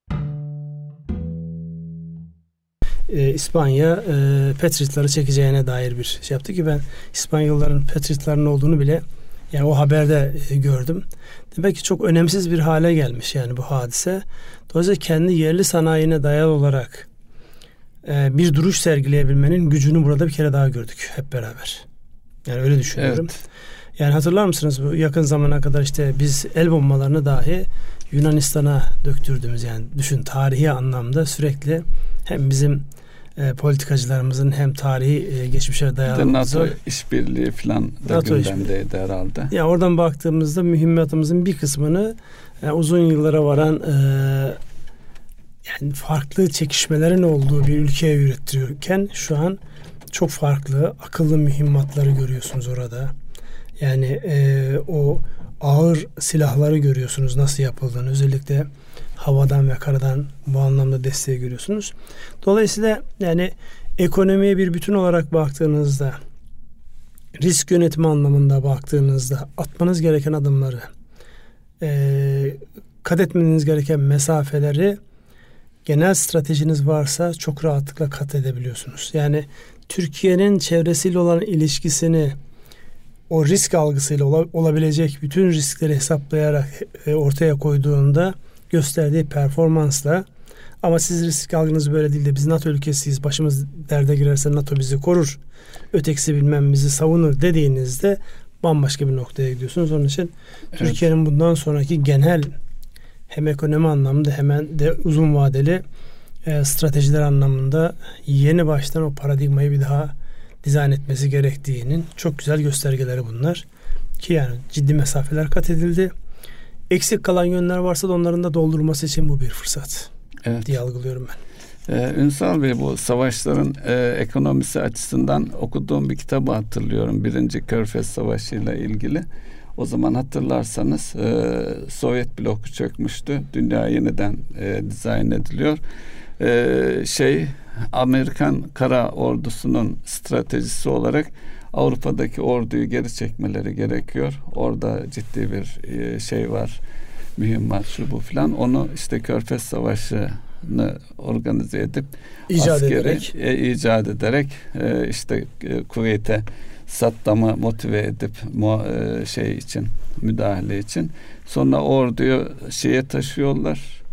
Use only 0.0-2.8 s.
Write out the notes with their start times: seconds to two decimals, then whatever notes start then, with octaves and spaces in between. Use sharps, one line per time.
0.10 D3
1.09 E2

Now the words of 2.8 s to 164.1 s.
e, İspanya e, petritleri çekeceğine dair bir şey yaptı ki ben İspanyolların petritlerin olduğunu bile yani o haberde e, gördüm. Demek ki çok önemsiz bir hale gelmiş yani bu hadise. Dolayısıyla kendi yerli sanayine dayalı olarak e, bir duruş sergileyebilmenin gücünü burada bir kere daha gördük hep beraber. Yani öyle düşünüyorum. Evet. Yani hatırlar mısınız bu yakın zamana kadar işte biz el bombalarını dahi Yunanistan'a döktürdüğümüz yani düşün tarihi anlamda sürekli hem bizim e, politikacılarımızın hem tarihi e, geçmişe dayalı NATO işbirliği falan da NATO gündemdeydi herhalde. Ya yani oradan baktığımızda mühimmatımızın bir kısmını e, uzun yıllara varan e, yani farklı çekişmelerin olduğu bir ülkeye ürettiriyorken şu an çok farklı akıllı mühimmatları görüyorsunuz orada. Yani e, o ağır silahları görüyorsunuz nasıl yapıldığını. Özellikle havadan ve karadan bu anlamda desteği görüyorsunuz. Dolayısıyla yani ekonomiye bir bütün olarak baktığınızda risk yönetimi anlamında baktığınızda atmanız gereken adımları e, kat etmeniz gereken mesafeleri genel stratejiniz varsa çok rahatlıkla kat edebiliyorsunuz. Yani Türkiye'nin çevresiyle olan ilişkisini o risk algısıyla olabilecek bütün riskleri hesaplayarak e, ortaya koyduğunda gösterdiği performansla ama siz risk algınız böyle değil de biz NATO ülkesiyiz başımız derde girerse NATO bizi korur ötekisi bilmem bizi savunur dediğinizde bambaşka bir noktaya gidiyorsunuz. Onun için evet. Türkiye'nin bundan sonraki genel hem ekonomi anlamında hemen de uzun vadeli e, stratejiler anlamında yeni baştan o paradigmayı bir daha dizayn etmesi gerektiğinin çok güzel göstergeleri bunlar. Ki yani ciddi mesafeler kat edildi. Eksik kalan yönler varsa da onların da doldurulması için bu bir fırsat evet. diye algılıyorum ben. Ee, Ünsal Bey bu savaşların e, ekonomisi açısından okuduğum bir kitabı hatırlıyorum. Birinci Körfez Savaşı ile ilgili. O zaman hatırlarsanız e, Sovyet bloku çökmüştü. Dünya yeniden e, dizayn ediliyor. E, şey Amerikan kara ordusunun stratejisi olarak Avrupa'daki orduyu geri çekmeleri gerekiyor. Orada ciddi bir e, şey var. Mühimmat şu bu filan. Onu işte Körfez Savaşı'nı organize edip icat askeri ederek, e, icat ederek e, işte e, Kuveyt'e Saddam'ı motive edip mu, e, şey için müdahale için sonra orduyu şeye taşıyorlar